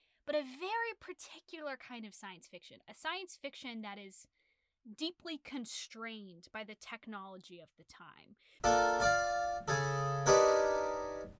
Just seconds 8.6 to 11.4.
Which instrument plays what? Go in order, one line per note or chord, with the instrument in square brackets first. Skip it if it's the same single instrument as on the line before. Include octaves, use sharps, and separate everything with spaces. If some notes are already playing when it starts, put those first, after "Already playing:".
[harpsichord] A#3 D4 F4 A4
F4 D5 F5
C#3 G#4 A4
D4 D#4 G4 A#4 B4 C#5